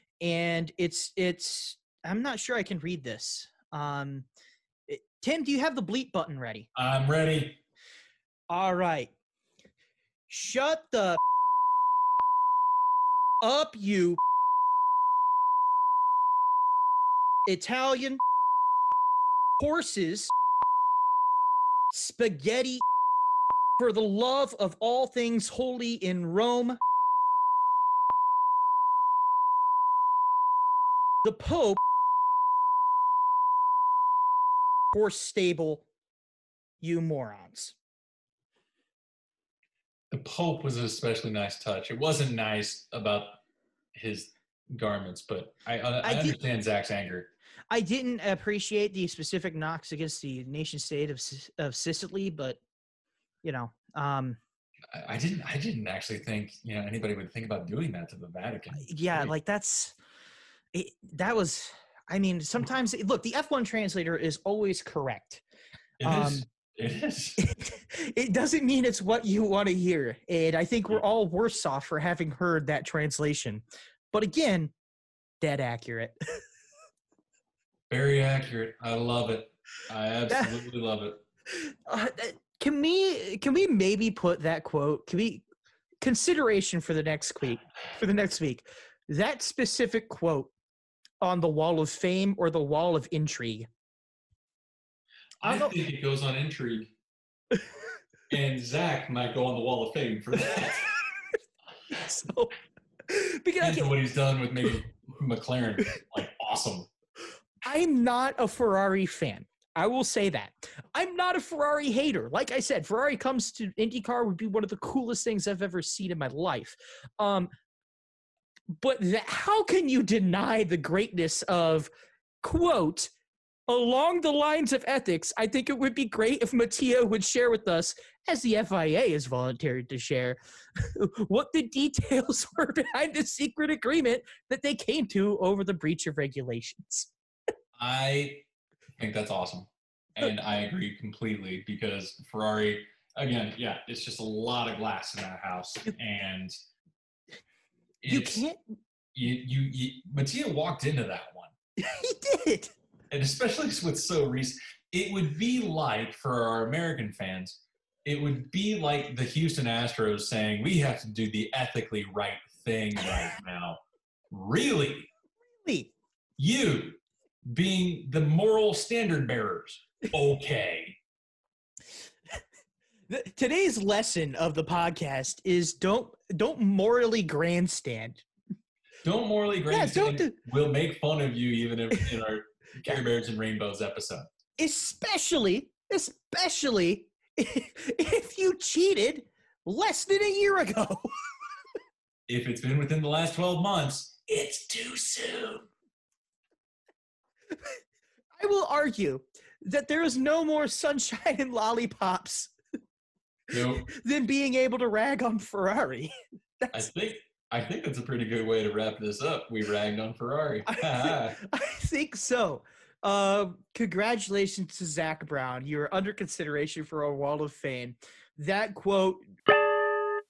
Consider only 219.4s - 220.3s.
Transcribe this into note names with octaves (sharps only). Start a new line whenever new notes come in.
G#4 D5 G5 A5